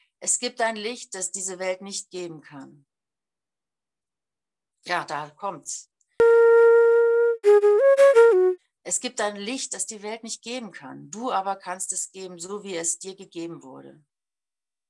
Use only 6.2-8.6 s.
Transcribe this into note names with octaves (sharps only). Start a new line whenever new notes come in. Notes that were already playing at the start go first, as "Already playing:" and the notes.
Already playing: A#4
G#4
G#4
C#5
C#5
A#4
F#4